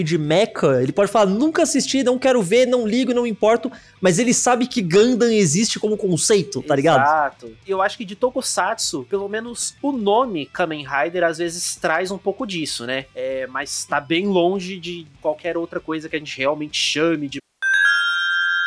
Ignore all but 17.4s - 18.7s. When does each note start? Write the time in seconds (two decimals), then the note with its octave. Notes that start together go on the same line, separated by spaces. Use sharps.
17.62 G6
17.74 G#6
17.85 F6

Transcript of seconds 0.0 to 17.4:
de mecha, ele pode falar, nunca assisti, não quero ver, não ligo, não importo, mas ele sabe que Gundam existe como conceito, tá ligado? Exato. E eu acho que de Tokusatsu, pelo menos o nome Kamen Rider às vezes traz um um pouco disso, né? É, mas tá bem longe de qualquer outra coisa que a gente realmente chame de